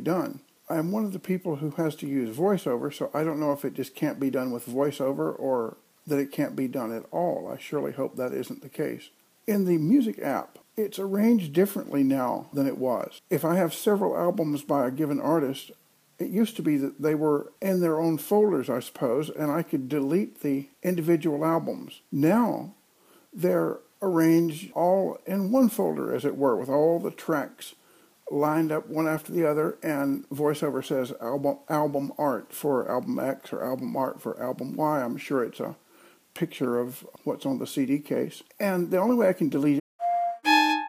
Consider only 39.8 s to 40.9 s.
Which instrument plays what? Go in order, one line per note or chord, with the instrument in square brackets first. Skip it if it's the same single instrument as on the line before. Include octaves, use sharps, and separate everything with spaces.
[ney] F5
[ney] D#4 [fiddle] G#5 A5